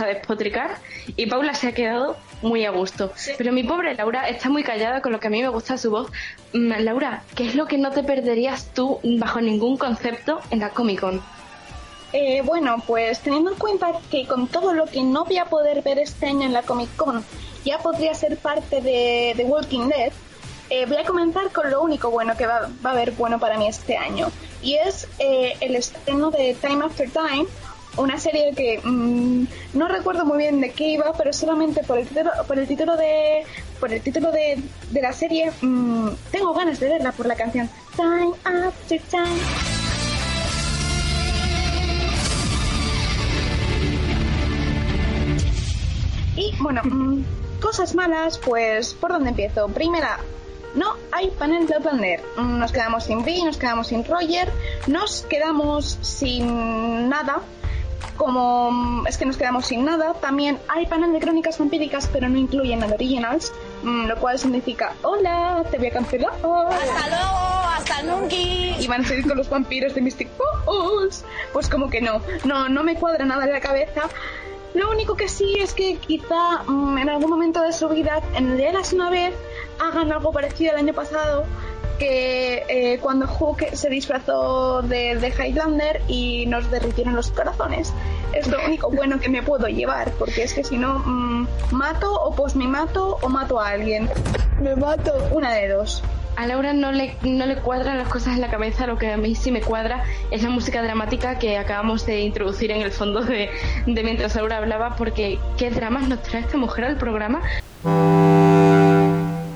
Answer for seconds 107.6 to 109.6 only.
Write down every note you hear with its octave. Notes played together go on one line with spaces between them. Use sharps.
G2 E3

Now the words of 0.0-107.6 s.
a despotricar y Paula se ha quedado muy a gusto. Pero mi pobre Laura está muy callada con lo que a mí me gusta su voz. Mm, Laura, ¿qué es lo que no te perderías tú bajo ningún concepto en la Comic Con? Eh, bueno, pues teniendo en cuenta que con todo lo que no voy a poder ver este año en la Comic Con, ya podría ser parte de The Walking Dead, eh, voy a comenzar con lo único bueno que va, a haber bueno para mí este año. Y es eh, el estreno de Time After Time, una serie que mm, no recuerdo muy bien de qué iba, pero solamente por el título, por el título de por el título de, de la serie mm, tengo ganas de verla por la canción Time After Time. Y bueno, mm, cosas malas, pues ¿por dónde empiezo? Primera, no hay panel de. Mm, Nos quedamos sin Vi, nos quedamos sin Roger, nos quedamos sin nada. Como mm, es que nos quedamos sin nada, también hay panel de crónicas vampíricas, pero no incluyen el Originals, mm, lo cual significa: Hola, te voy a cancelar. Hasta luego, hasta nunca. Y van a seguir con los vampiros de Mystic Falls. Pues como que no, no, no me cuadra nada en la cabeza. Lo único que sí es que quizá mm, en algún momento de su vida, en el de Eras una vez, hagan algo parecido al año pasado, que eh, cuando Hook se disfrazó de, de Highlander y nos derritieron los corazones. Es lo único bueno que me puedo llevar, porque es que si no, mm, mato o pues me mato o mato a alguien. Me mato. Una de dos. A Laura no le, no le cuadran las cosas en la cabeza, lo que a mí sí me cuadra es la música dramática que acabamos de introducir en el fondo de, de mientras Laura hablaba, porque qué dramas nos trae esta mujer al programa,